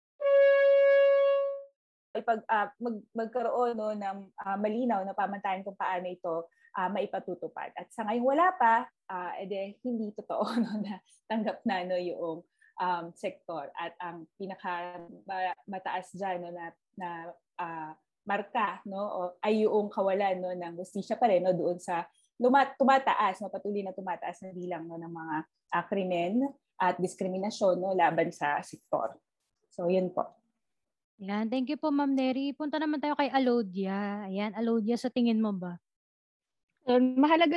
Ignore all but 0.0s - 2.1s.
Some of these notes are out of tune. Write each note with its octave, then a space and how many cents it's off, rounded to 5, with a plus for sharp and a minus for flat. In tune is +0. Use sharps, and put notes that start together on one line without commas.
C#5 +5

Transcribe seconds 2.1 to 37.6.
ipag uh, mag, magkaroon no ng uh, malinaw na pamantayan kung paano ito uh, maipatutupad at sa ngayon wala pa uh, ede hindi totoo no na tanggap na no yung um, sektor at ang pinaka mataas diyan no na na uh, marka no ay yung kawalan no ng justisya pa rin no doon sa lumat, tumataas, no, patuloy na tumataas na bilang no, ng mga uh, krimen at diskriminasyon no, laban sa sektor. So, yun po. Yan. Thank you po, Ma'am Neri. Punta naman tayo kay Alodia. Ayan, Alodia, sa tingin mo ba? Um, mahalaga